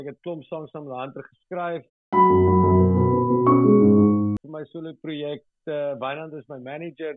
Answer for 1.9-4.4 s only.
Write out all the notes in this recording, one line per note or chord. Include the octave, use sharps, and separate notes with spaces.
F#3 B5
F#2
F#3
F#2
B2
B2
B2
B2
C#4 C#6
G#3
G#2
G#2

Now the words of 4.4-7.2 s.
vir my solo projek. Uh, Wynand is my manager,